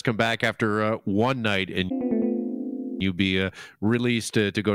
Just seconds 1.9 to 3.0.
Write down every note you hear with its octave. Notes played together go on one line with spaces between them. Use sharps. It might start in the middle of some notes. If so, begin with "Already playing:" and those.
Already playing: C4 D4 F4
B3
A3
B3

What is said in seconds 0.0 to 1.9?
come back after uh, one night and